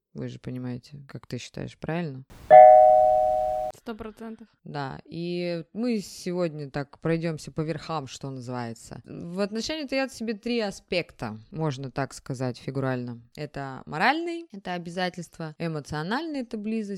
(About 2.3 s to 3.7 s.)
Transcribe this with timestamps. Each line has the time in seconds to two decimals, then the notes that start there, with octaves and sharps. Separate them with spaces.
2.51 D#5 F#5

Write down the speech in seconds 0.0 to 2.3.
Вы же понимаете, как ты считаешь, правильно?